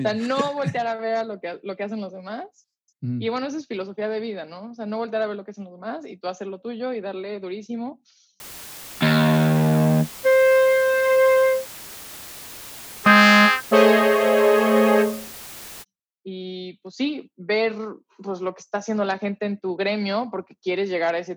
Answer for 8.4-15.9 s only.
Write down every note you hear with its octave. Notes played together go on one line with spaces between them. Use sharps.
D#2
C5
G#3 C4 G#4 D#6 G6
A3 G#4 C5 C#5 D#5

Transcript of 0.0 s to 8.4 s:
o sea, no voltear a ver lo que, lo que hacen los demás y bueno, esa es filosofía de vida, ¿no? O sea, no volver a ver lo que hacen los demás y tú hacer lo tuyo y darle durísimo.